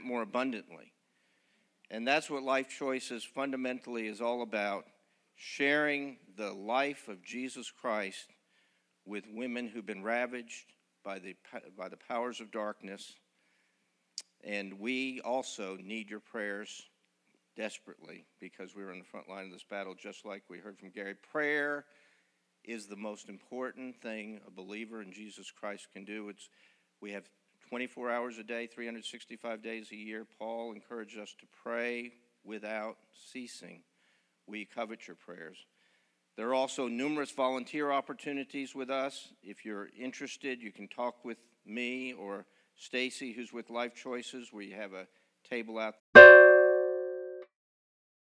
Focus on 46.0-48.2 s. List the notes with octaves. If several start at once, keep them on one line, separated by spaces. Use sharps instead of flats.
F#4 C5 D5